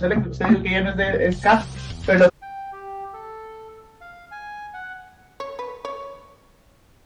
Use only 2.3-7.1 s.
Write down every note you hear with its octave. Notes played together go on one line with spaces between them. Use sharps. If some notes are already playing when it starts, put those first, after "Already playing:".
G5
G4
A4
F5
G#5
F#5
C#5
B4
C#5